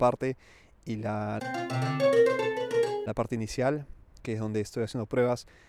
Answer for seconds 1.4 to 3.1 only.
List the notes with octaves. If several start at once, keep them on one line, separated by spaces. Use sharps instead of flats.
C4
F4
C3
D3
C#5
A#4
C5
A4
B4
A#4
G#4